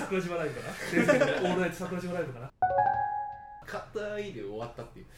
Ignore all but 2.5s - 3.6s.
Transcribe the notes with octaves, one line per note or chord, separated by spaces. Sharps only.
F#5
C#5
G#5
G5
G#5